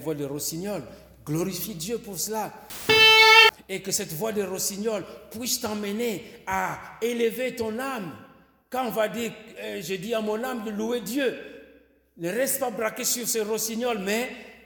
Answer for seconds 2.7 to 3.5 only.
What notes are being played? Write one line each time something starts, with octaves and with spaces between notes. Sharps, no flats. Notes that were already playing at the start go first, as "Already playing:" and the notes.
A4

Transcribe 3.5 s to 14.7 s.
et que cette voix de rossignol puisse t'emmener à élever ton âme. Quand on va dire, euh, je dis à mon âme de louer Dieu, ne reste pas braqué sur ce rossignol, mais